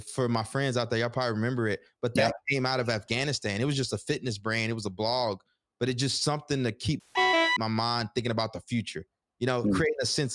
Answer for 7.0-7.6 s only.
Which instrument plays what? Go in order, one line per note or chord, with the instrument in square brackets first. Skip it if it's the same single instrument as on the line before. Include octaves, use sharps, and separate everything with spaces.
[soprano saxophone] F#4 [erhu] B5
[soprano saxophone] E4